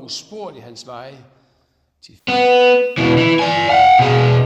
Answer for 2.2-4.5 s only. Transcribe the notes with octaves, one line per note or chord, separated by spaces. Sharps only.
B3
B2 E3
E3
D5 G#5
F5 F#5
B2 G#4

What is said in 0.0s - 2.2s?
usporlig hans veje. Til